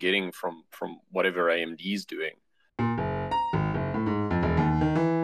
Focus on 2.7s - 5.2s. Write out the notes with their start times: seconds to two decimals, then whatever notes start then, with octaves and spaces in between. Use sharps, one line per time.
2.79 A#2
2.98 F#1
3.31 A#5
3.53 G#1
3.74 F#1
3.94 A2
4.06 G#2
4.30 F2
4.43 E1
4.57 D#2
4.81 D#3
4.95 E3